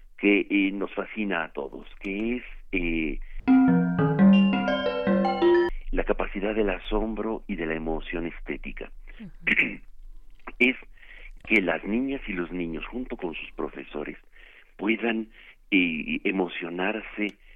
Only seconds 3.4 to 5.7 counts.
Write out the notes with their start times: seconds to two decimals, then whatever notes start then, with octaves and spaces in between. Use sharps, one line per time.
3.48 C4
3.68 F3
3.99 D#3
4.19 G3
4.33 F7
4.53 C4
4.68 D5
4.86 B4
5.07 G3
5.25 G5
5.42 F4
5.54 A6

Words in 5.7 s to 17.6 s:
la capacidad del asombro y de la emoción estética. es que las niñas y los niños, junto con sus profesores, puedan eh, emocionarse